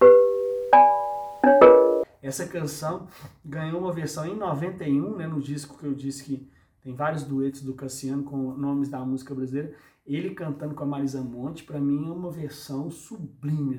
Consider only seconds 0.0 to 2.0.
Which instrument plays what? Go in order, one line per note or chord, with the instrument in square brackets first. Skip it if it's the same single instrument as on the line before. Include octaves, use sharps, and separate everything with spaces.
[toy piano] G4 B4
D5 G#5 B5
D4 C#5
F4 G#4 A#4 B4 D#5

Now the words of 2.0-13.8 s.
Essa canção ganhou uma versão em 91, né, no disco que eu disse que tem vários duetos do Cassiano com nomes da música brasileira. Ele cantando com a Marisa Monte, para mim é uma versão sublime,